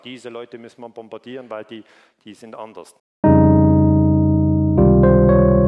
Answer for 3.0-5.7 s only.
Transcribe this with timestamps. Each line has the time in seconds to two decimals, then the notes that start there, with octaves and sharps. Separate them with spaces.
3.24 F2 C#3 G3 D#4
4.78 C#2 C3 D#3 G3 F4
5.03 C5
5.29 C#5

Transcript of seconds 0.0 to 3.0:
diese Leute müssen wir bombardieren, weil die, die sind anders.